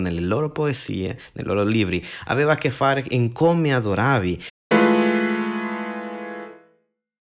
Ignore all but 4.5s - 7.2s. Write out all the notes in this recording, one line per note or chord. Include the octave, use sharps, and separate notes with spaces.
E3 G#3 A3 F4 B4